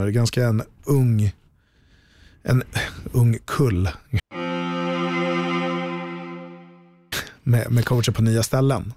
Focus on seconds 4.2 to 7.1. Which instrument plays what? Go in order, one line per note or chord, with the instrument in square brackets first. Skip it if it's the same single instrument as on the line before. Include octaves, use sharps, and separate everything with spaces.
[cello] F3 C4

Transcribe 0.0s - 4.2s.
Det är ganska en ung, en ung kull